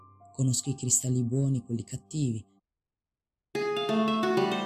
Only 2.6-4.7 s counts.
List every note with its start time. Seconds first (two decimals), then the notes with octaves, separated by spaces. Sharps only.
3.55 G#4
3.76 F5
3.89 A3
4.08 E5
4.23 F#4
4.37 G3
4.51 C5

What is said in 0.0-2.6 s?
Conosco i cristalli buoni, quelli cattivi,